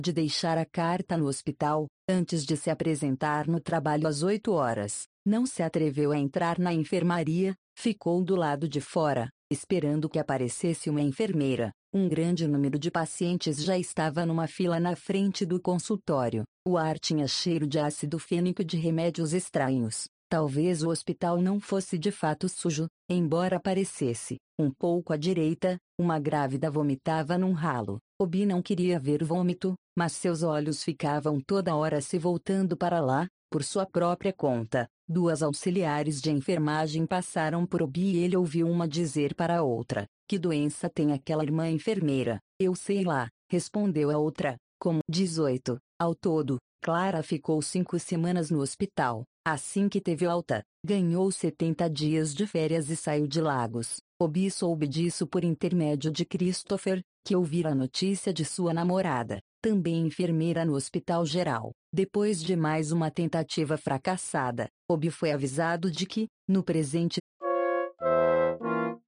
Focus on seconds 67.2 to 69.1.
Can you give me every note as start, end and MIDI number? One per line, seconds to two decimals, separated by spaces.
67.43 67.84 65
67.43 67.84 72
67.43 67.84 73
68.02 68.51 40
68.02 68.51 72
68.02 68.51 76
68.61 68.89 52
68.61 68.89 58
68.61 68.89 61
68.61 68.89 65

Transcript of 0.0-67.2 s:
de deixar a carta no hospital, antes de se apresentar no trabalho às oito horas. Não se atreveu a entrar na enfermaria, Ficou do lado de fora, esperando que aparecesse uma enfermeira. Um grande número de pacientes já estava numa fila na frente do consultório. O ar tinha cheiro de ácido fênico de remédios estranhos. Talvez o hospital não fosse de fato sujo, embora parecesse. Um pouco à direita, uma grávida vomitava num ralo. Obi não queria ver vômito, mas seus olhos ficavam toda hora se voltando para lá, por sua própria conta. Duas auxiliares de enfermagem passaram por Obi e ele ouviu uma dizer para a outra: Que doença tem aquela irmã enfermeira? Eu sei lá, respondeu a outra. Como 18. Ao todo, Clara ficou cinco semanas no hospital. Assim que teve alta, ganhou 70 dias de férias e saiu de Lagos. Obi soube disso por intermédio de Christopher, que ouvira a notícia de sua namorada, também enfermeira no Hospital Geral. Depois de mais uma tentativa fracassada, Obi foi avisado de que, no presente